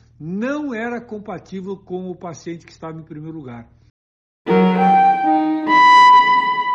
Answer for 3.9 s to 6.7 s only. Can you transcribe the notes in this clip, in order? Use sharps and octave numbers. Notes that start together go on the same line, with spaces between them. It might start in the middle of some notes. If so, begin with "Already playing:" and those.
F#3 A#4
G5
D#4
B5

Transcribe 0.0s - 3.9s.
não era compatível com o paciente que estava em primeiro lugar.